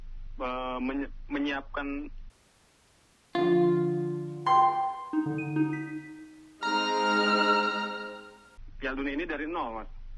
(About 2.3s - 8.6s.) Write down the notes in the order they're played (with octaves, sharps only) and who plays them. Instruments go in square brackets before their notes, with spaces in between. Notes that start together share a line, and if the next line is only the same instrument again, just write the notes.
[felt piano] D3 F3 [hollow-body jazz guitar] F4
[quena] G5 [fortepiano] C6
[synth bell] D#4
D3
D#7
D#4
B6
[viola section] G#3 C4 D#4 [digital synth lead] A#5 [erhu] F6